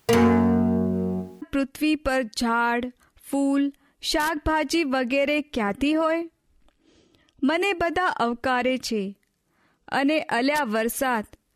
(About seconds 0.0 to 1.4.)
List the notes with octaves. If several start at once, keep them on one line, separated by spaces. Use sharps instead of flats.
F#2 A#3